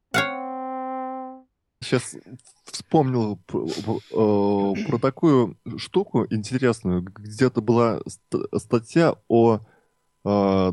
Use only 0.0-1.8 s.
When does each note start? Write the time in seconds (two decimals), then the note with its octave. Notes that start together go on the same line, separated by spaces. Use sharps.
0.14 C4 C#5 F5 F#5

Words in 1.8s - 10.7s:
сейчас вспомнил про, э, про такую штуку интересную. Где-то была статья о э,